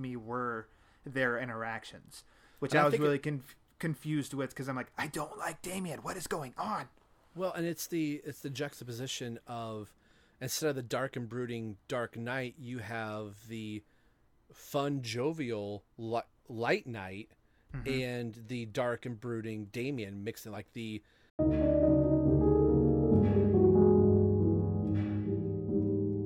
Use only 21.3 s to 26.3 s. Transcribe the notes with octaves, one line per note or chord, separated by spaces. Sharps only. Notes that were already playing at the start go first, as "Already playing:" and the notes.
D2 D#4 D#5
D4 D5
C#3 F#3 D#4 D#5
D#4 D#5
D2 G4
G#4
A4
C#3 F#3 A#3 A#4
A4
G2 G#3 G#4
G#4
G3 G4
E3 F#3 G#3 F#4
G#3 G#4
G2
E3 G#3
G#2
E3 G3
G#2 G3 G4